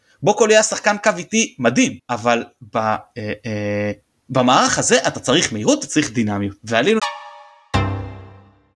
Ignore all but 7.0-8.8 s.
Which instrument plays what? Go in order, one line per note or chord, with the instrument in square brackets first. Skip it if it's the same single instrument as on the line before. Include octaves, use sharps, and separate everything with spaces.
[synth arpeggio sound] D5 G#5 A#5 C#6
C2 G2 C4 C5 A6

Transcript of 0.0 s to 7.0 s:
בוקו היה שחקן קו איטי מדהים אבל ב, אה, אה, במערך הזה אתה צריך מהירות אתה צריך דינמיות. ועלינו